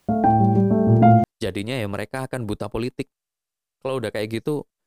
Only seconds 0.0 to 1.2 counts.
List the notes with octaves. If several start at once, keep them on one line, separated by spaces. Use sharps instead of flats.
A3 F5
A2 G5
G3
G3
A3
A#2
A2 F5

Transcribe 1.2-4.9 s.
jadinya ya mereka akan buta politik. Kalau udah kayak gitu,